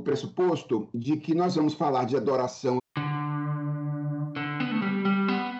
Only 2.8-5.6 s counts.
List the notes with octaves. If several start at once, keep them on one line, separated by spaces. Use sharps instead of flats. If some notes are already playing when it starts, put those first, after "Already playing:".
D3
D3
B3
A3
G3
G3
B3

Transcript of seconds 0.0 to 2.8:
pressuposto de que nós vamos falar de adoração